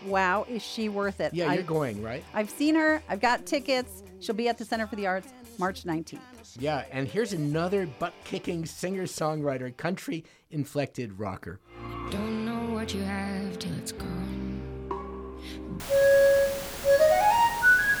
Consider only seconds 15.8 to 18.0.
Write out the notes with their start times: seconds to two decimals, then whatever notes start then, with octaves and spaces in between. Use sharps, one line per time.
15.89 C#5
16.84 C#5
16.99 D#5
17.11 F#5
17.21 G#5
17.31 A#5
17.63 F#6
17.78 G#6